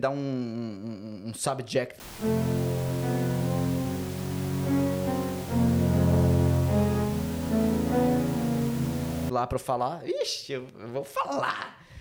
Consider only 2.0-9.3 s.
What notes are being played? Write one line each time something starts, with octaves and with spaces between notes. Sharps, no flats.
F2 C3 A3
B3
C4
F#2 C#3
C#4
C4
F2 C3 A#3
G#3
G#3
E2 C#3
A3
B3
A#3
E2 C#3